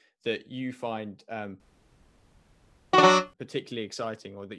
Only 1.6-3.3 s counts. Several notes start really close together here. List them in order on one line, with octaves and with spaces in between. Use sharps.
F#4 D4 F#3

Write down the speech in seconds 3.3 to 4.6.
particularly exciting or that